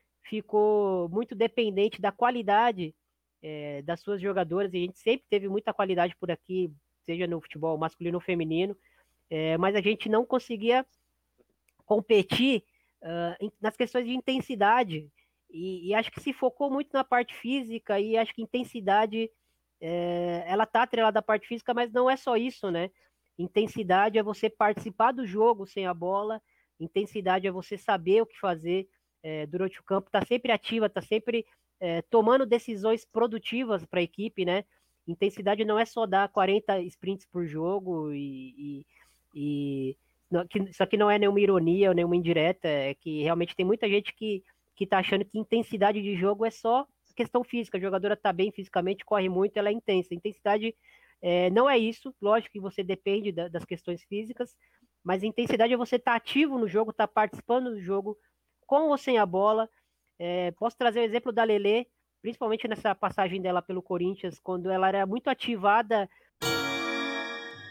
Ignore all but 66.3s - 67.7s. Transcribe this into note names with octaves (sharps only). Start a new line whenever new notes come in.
A#3 C#4 E4 A#4 F#5 D6 G#6 A#6